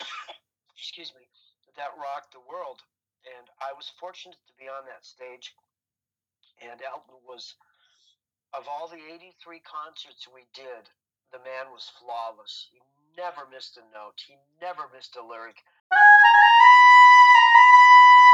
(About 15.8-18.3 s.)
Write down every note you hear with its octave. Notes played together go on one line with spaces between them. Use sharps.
F#5
G#5
G#5
A#5
G#5
A#5
B5
A#5
B5
B5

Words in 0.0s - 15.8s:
excuse me, that rocked the world. And I was fortunate to be on that stage. And Elton was, of all the 83 concerts we did, the man was flawless. He never missed a note. He never missed a lyric.